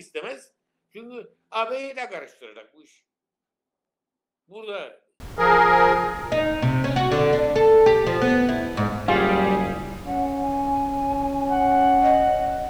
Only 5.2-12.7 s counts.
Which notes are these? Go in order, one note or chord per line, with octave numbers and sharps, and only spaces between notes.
F3 G#4 A#4
D#4
C3
C#4
F#4
D3
D4
A4
G4
F3
B3
E4
G#2
F#1 G3 F4 G#4 F5
C#4 F#5
G#5
F#5
D#5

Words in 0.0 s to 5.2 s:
istemez. Çünkü AB'yi de karıştıracak bu iş. Burada